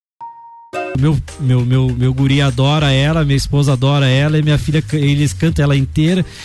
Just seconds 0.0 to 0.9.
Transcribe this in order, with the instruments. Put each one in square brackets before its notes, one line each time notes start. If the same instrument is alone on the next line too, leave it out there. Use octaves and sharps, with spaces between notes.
[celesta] A#5
[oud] D#4 D#5 F5 [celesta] F#4 C#5 E7